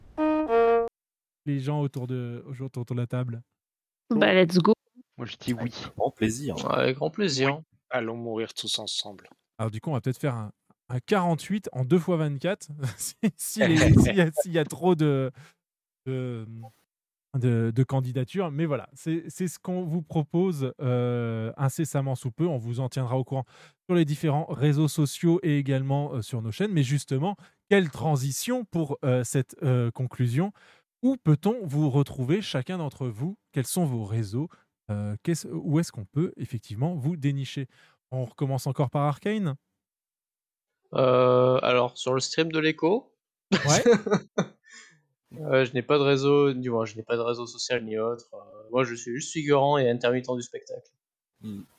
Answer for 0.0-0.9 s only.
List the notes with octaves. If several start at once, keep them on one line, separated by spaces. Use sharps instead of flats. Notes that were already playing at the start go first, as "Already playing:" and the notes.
D#4
A#3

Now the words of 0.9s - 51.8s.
les gens autour de, autour de la table? Bah, let's go. Moi, je dis oui. Grand plaisir. Avec grand plaisir. Allons mourir tous ensemble. Alors, du coup, on va peut-être faire un, un 48 en 2 fois 24 si- si les- s'il y, a- s'il y a trop de, de, de- de candidatures. Mais voilà, c'est ce qu'on vous propose euh, incessamment sous peu. On vous en tiendra au courant sur les différents réseaux sociaux et également euh, sur nos chaînes. Mais justement, quelle transition pour euh, cette conclusion? Où peut-on vous retrouver, chacun d'entre vous? Quels sont vos réseaux? Où est-ce qu'on peut effectivement vous dénicher? On recommence encore par Arcane Euh, alors, sur le stream de l'écho, Ouais. euh, je n'ai pas de réseau, du moins, je n'ai pas de réseau social ni autre. Euh, moi, je suis juste figurant et intermittent du spectacle.